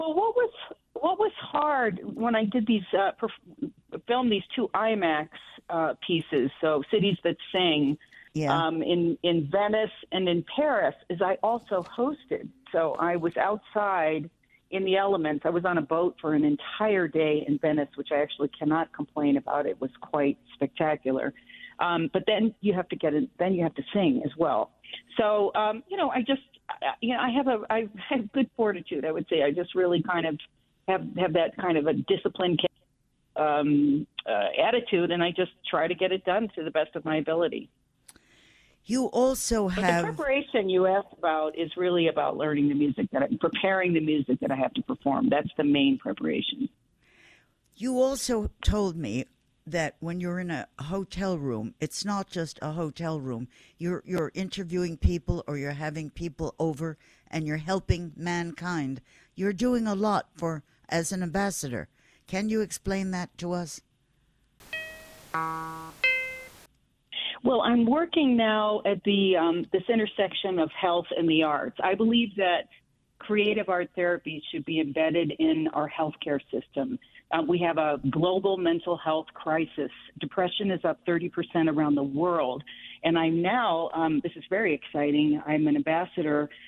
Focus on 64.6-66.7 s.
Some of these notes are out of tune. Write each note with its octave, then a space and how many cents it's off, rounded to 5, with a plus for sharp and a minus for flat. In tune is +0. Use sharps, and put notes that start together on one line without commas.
D#5 +35
E3 -40
C5 -20